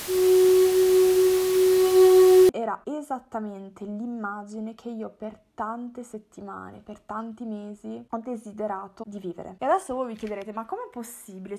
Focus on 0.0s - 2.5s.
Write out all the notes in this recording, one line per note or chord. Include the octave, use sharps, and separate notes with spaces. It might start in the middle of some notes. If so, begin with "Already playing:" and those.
F#4
F#4